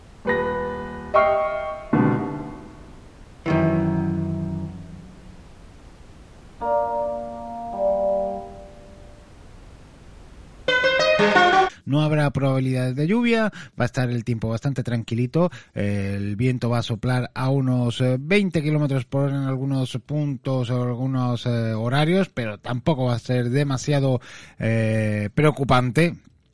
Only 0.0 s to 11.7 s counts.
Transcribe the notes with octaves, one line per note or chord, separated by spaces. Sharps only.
D#1 B4 A#6
D#5 E5 G5 C#6 F6 C7
C2 G#2 B2 D3 D#3
F#2 D#3 E3
A#3 D4
G3
B4
C5
D#5
G3
F4
F#4